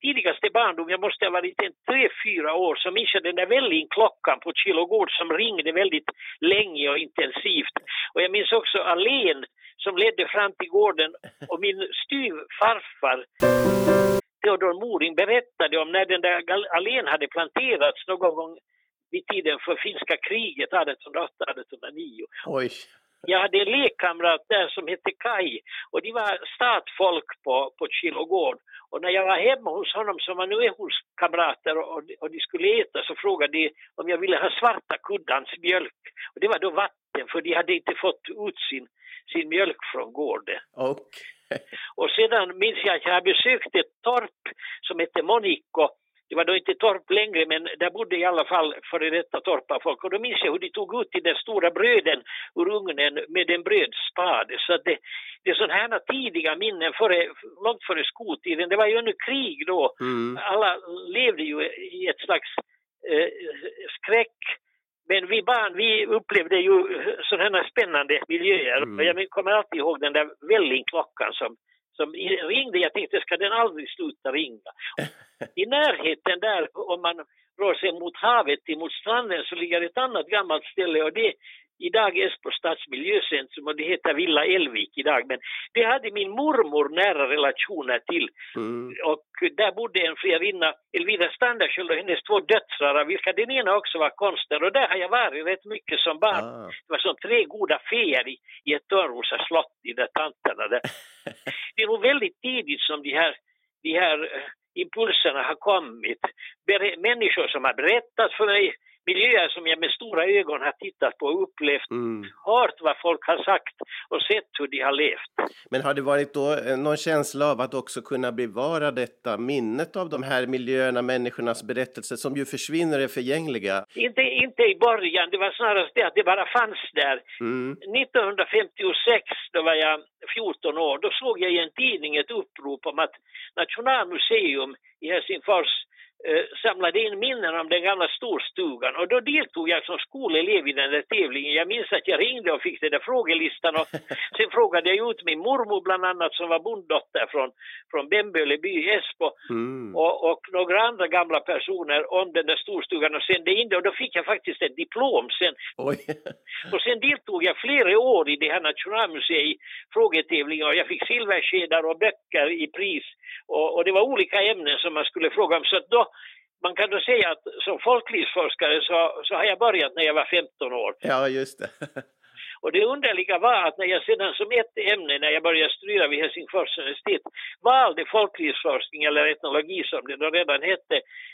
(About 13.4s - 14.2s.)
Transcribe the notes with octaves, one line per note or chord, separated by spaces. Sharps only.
B2 C5 D5
G3
G3 C5 D5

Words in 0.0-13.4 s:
tidigaste barndom, jag måste ha varit en tre, fyra år, så minns jag den där vällingklockan på Kilogård som ringde väldigt länge och intensivt. Och jag minns också allén som ledde fram till gården och min styvfarfar